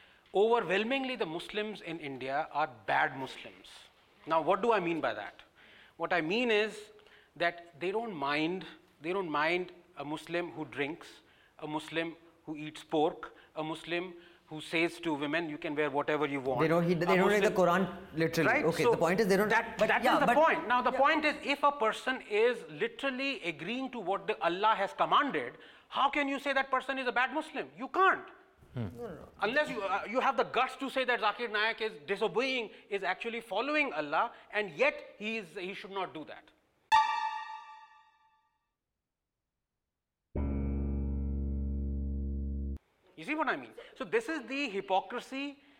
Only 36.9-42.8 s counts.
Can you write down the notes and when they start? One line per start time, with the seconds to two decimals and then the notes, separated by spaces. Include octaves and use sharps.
36.92 A5 A#5 D6
40.35 C#2 A#2